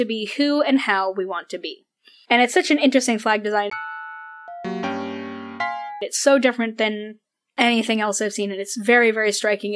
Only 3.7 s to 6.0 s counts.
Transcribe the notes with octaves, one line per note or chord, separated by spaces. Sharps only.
A5 E6 F#6 C#7
F5
F#3 A#3 G4
G2 C#4 G5
F5 G#5 C6 B6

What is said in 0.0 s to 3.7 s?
be who and how we want to be. And it's such an interesting flag design.